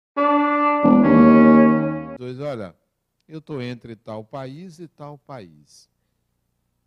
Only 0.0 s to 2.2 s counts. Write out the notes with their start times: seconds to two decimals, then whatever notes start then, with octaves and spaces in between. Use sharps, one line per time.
0.17 D4
0.82 E1
1.03 D#2 C#4